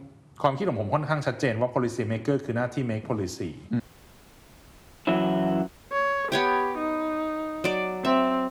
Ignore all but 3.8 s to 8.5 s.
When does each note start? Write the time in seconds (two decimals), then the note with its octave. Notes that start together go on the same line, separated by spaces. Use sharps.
5.07 F#2 E3 F#3 E4
5.93 C#5
6.32 B3 G4 C#5 G5
6.78 D#4
7.64 F#3 D5
8.05 C4 E5